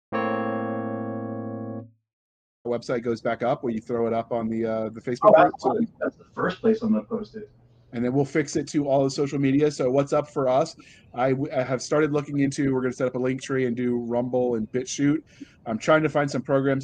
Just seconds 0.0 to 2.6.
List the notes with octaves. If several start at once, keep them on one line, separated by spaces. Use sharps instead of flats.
A2 A#3 C4 C#5